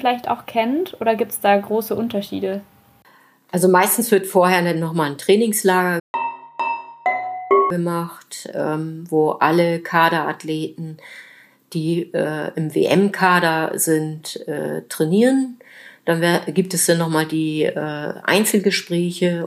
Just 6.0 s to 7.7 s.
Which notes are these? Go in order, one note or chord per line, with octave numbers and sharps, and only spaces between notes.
A#5
A#5
F#5
G4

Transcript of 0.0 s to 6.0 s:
vielleicht auch kennt? Oder gibt es da große Unterschiede? Also meistens wird vorher dann nochmal ein Trainingslager